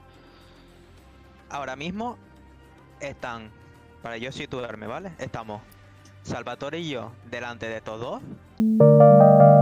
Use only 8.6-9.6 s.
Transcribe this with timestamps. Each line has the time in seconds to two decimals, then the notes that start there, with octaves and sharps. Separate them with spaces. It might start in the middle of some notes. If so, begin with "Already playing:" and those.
Already playing: A3
8.80 D3 A#4 D5
9.00 D5 F5
9.10 G3
9.20 D#5 G5
9.40 D3 D5 F5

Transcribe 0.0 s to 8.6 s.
Ahora mismo están, para yo situarme, ¿vale? Estamos Salvatore y yo delante de todos